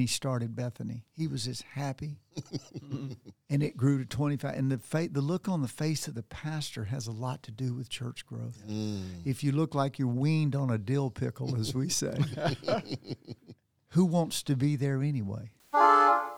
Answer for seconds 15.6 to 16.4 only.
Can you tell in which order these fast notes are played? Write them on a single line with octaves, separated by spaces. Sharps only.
D4 G#4 F4 A4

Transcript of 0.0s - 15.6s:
he started Bethany, he was as happy. and it grew to 25. And the, fa- the look on the face of the pastor has a lot to do with church growth. Mm. If you look like you're weaned on a dill pickle, as we say, who wants to be there anyway?